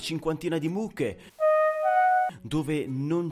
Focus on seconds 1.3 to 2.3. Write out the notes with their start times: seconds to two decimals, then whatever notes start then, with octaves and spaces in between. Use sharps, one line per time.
1.41 D#5
1.85 F#5